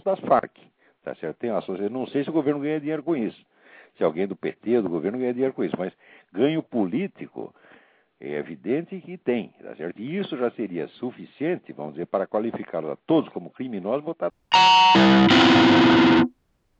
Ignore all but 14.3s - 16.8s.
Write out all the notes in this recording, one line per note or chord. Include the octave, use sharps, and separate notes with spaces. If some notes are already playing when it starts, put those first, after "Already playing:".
F#5 A#5
G3 E4
B3 C4 E4 F4 G5